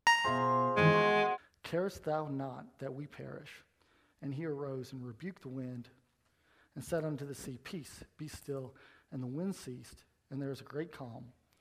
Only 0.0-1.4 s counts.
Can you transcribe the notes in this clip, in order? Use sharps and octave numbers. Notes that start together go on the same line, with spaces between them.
A#5
B2 F4 G#4 C5 E5
G2 D#3 E3 G#3
F#4 A#4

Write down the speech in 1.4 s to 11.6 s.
carest thou not that we perish? And he arose and rebuked the wind and said unto the sea, Peace, be still. And the wind ceased, and there was a great calm.